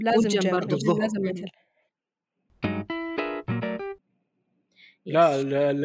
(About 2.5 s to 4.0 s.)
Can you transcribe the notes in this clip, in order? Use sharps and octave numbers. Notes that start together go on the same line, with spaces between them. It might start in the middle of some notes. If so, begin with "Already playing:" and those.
G2 F#3 G#3 D#4
E4
D4 F4 G#4 A#4 B4 E5
A#2 F#3 G3 A#3
F#3 A3 A#4 D5
G4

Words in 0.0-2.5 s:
لازم جيم. لازم metal